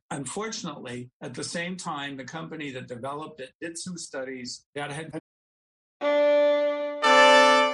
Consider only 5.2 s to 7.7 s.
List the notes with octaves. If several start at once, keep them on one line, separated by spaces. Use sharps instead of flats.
D4
C4 D4 A4 D5